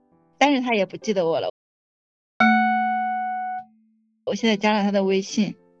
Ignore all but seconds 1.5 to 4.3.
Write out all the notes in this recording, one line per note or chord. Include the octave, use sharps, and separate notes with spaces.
A3 F#5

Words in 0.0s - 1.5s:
但是他也不记得我了。